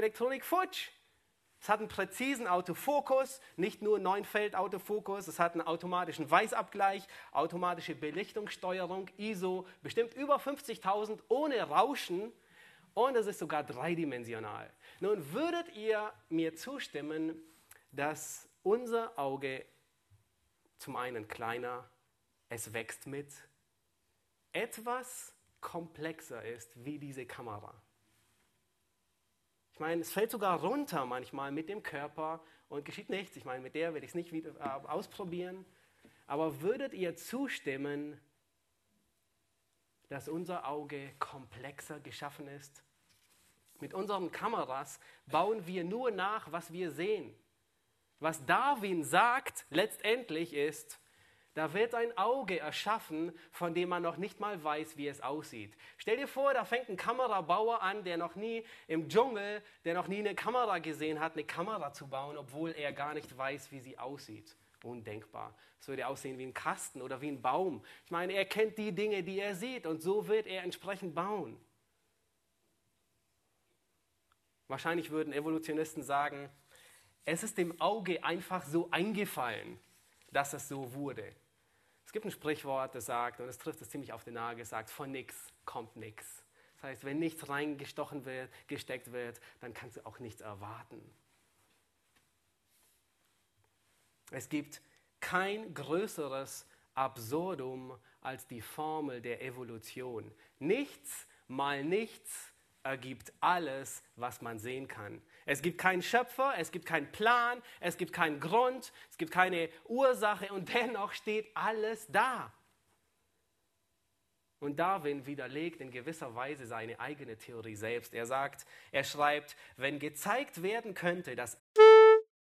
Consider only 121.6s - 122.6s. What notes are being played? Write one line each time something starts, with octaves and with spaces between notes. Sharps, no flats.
A4